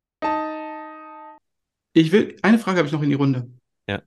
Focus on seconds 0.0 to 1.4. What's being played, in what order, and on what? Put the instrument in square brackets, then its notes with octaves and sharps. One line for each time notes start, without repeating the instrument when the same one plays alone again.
[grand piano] D#4 A5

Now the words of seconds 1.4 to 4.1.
ich will, eine Frage habe ich noch in die Runde. Ja.